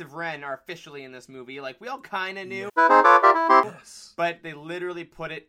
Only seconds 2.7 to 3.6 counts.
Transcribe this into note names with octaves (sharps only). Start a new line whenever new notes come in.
E4 B4
C4 D#4 G#4 C5
F4 A4 B4 C#5 D6
F4 G4 A#4 D5 E5
E4
C4 E4 G4 C6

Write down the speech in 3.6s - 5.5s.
Yes. but they literally put it